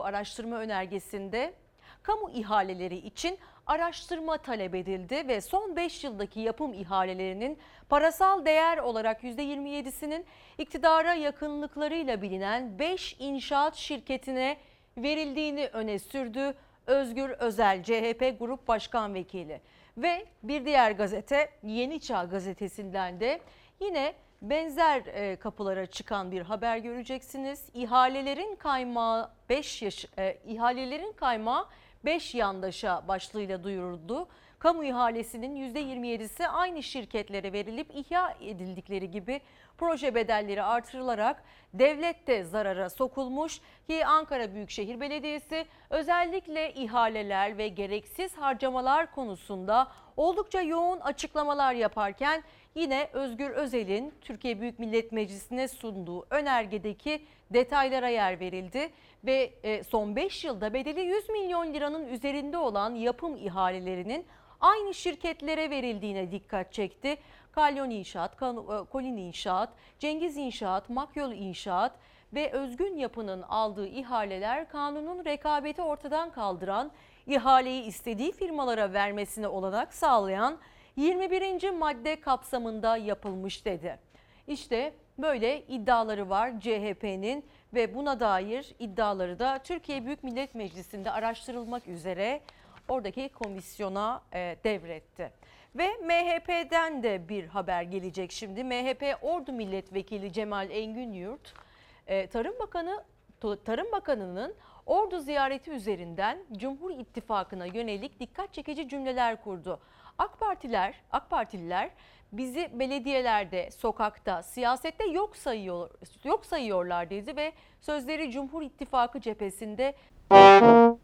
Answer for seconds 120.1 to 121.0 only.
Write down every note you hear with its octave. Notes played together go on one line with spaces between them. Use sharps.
E2 B2 G3
D2 C#3 E3 A#3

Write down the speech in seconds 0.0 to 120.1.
araştırma önergesinde kamu ihaleleri için araştırma talep edildi ve son 5 yıldaki yapım ihalelerinin parasal değer olarak %27'sinin iktidara yakınlıklarıyla bilinen 5 inşaat şirketine verildiğini öne sürdü. Özgür Özel CHP Grup Başkan Vekili ve bir diğer gazete Yeni Çağ gazetesinden de yine benzer e, kapılara çıkan bir haber göreceksiniz. İhalelerin kaymağı 5 yaş e, ihalelerin kaymağı 5 yandaşa başlığıyla duyuruldu. Kamu ihalesinin %27'si aynı şirketlere verilip ihya edildikleri gibi proje bedelleri artırılarak devlet de zarara sokulmuş ki Ankara Büyükşehir Belediyesi özellikle ihaleler ve gereksiz harcamalar konusunda oldukça yoğun açıklamalar yaparken yine Özgür Özel'in Türkiye Büyük Millet Meclisi'ne sunduğu önergedeki detaylara yer verildi ve e, son 5 yılda bedeli 100 milyon liranın üzerinde olan yapım ihalelerinin aynı şirketlere verildiğine dikkat çekti. Kalyon İnşaat, Kolin İnşaat, Cengiz İnşaat, Makyol İnşaat ve Özgün Yapı'nın aldığı ihaleler kanunun rekabeti ortadan kaldıran, ihaleyi istediği firmalara vermesine olanak sağlayan 21. madde kapsamında yapılmış dedi. İşte böyle iddiaları var CHP'nin ve buna dair iddiaları da Türkiye Büyük Millet Meclisi'nde araştırılmak üzere oradaki komisyona e, devretti. Ve MHP'den de bir haber gelecek şimdi. MHP Ordu Milletvekili Cemal Engin Yurt, e, Tarım Bakanı Tarım Bakanı'nın Ordu ziyareti üzerinden Cumhur İttifakı'na yönelik dikkat çekici cümleler kurdu. AK Partiler, AK Partililer bizi belediyelerde, sokakta, siyasette yok sayıyor yok sayıyorlar dedi ve sözleri Cumhur İttifakı cephesinde